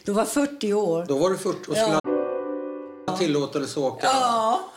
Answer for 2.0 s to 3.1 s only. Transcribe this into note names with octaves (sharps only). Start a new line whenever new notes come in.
D4 F#4 G4 B4 C5 D5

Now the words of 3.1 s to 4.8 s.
ha tillåtelse att åka Ja.